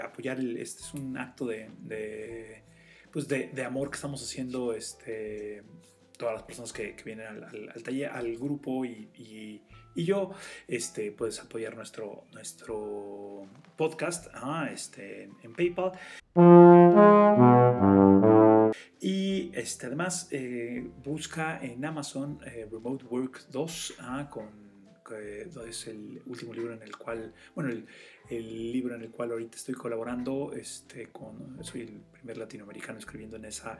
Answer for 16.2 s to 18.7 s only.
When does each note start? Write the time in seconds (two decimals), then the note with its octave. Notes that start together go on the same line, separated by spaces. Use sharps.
16.37 F3
16.94 G#3
17.36 B2
17.79 G2
18.20 A2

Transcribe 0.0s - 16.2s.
apoyar, este es un acto de, de pues de, amor que estamos haciendo este, todas las personas que, vienen al, taller, al grupo y, yo, este, puedes apoyar nuestro, nuestro podcast este, en PayPal.